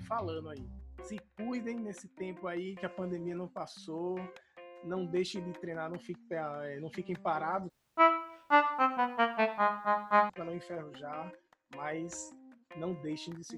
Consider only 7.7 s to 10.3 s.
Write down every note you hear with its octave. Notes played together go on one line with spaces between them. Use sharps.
E4
D4
C4
B3
A#3
A3
G#3
G#3
G#3